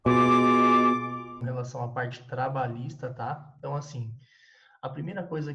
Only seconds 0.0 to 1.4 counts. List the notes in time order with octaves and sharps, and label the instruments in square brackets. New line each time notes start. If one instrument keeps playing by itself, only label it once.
[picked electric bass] B2 [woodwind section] G#3 F4 D6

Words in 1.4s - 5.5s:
relação à parte trabalhista, tá? Então, assim, a primeira coisa